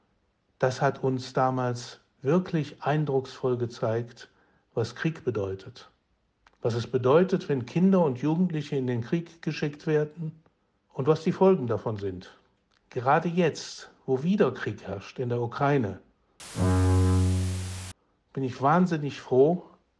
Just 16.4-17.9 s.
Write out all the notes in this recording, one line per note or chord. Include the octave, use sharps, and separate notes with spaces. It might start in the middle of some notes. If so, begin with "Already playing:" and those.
F#2